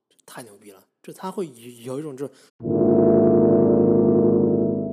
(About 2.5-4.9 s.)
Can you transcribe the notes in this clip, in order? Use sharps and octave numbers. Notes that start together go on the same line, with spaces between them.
G#1 A#2 D3 E4